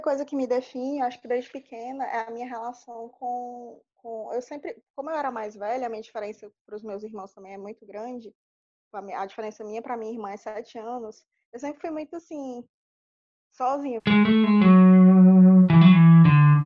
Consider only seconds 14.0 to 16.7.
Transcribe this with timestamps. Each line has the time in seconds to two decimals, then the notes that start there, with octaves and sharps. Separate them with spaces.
14.07 G#3
14.25 A3
14.44 G#3
14.62 F#3
15.70 E3
15.81 F#3
15.92 E3
16.25 D3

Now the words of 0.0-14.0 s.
coisa que me define, acho que desde pequena, é a minha relação com. com eu sempre, como eu era mais velha, a minha diferença para os meus irmãos também é muito grande. A diferença minha para minha irmã é sete anos. Eu sempre fui muito assim, sozinha,